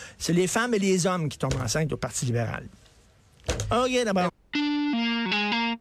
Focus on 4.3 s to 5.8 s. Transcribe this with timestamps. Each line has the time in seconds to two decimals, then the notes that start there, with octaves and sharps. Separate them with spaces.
4.55 D4
4.93 A#3
5.26 F#3
5.32 G#3
5.52 A#3